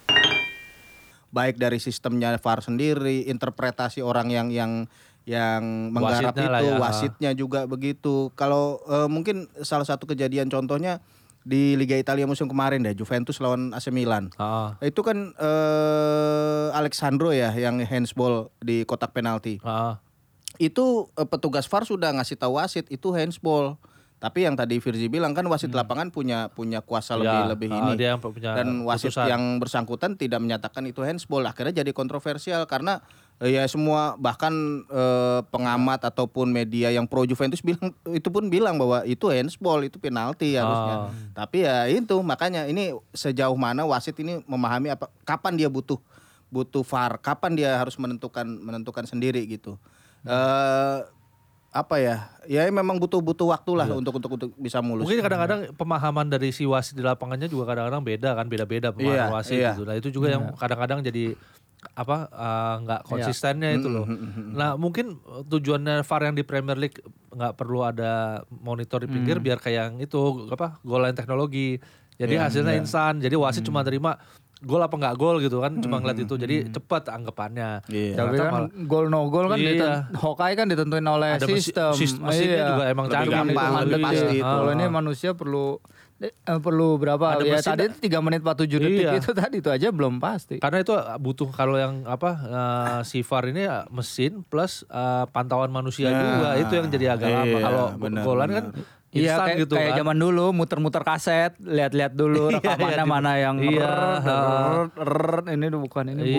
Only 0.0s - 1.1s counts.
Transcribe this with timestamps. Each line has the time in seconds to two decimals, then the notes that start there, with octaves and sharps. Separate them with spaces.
0.09 F7
0.16 A#6
0.24 G7
0.31 D7